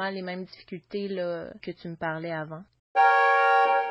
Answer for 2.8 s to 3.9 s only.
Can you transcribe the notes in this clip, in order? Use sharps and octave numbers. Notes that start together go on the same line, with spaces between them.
A#4 C#5 G5